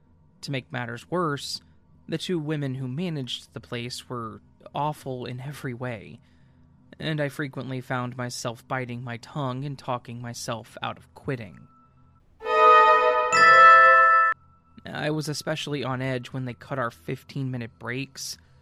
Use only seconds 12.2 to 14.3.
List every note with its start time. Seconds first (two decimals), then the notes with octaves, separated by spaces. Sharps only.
12.43 A4 B4 D#5
13.33 C5 E5 A6 B6 E7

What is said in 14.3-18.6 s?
I was especially on edge when they cut our 15 minute breaks